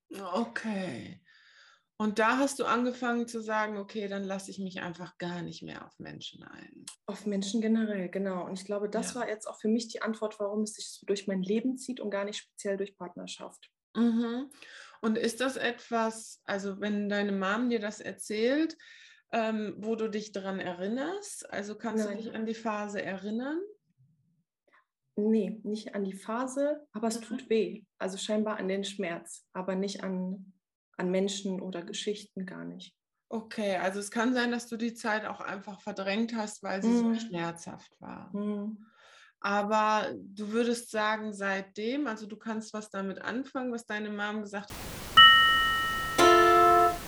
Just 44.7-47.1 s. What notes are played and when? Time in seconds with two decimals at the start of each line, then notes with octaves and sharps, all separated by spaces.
45.17 E6 A#6 F#7
46.18 E4 F4 A4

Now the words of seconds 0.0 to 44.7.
Okay. Und da hast du angefangen zu sagen, okay, dann lasse ich mich einfach gar nicht mehr auf Menschen ein. Auf Menschen generell, genau. Und ich glaube, das Ja. war jetzt auch für mich die Antwort, warum es sich so durch mein Leben zieht und gar nicht speziell durch Partnerschaft. Mhm. Und ist das etwas, also wenn deine Mom dir das erzählt, ähm, wo du dich daran erinnerst? Also kannst Nein. du dich an die Phase erinnern? Nee, nicht an die Phase, aber es Mhm. tut weh. Also scheinbar an den Schmerz, aber nicht an an Menschen oder Geschichten gar nicht. Okay, also es kann sein, dass du die Zeit auch einfach verdrängt hast, weil sie Mhm. so schmerzhaft war. Mhm. Aber du würdest sagen, seitdem, also du kannst was damit anfangen, was deine Mom gesagt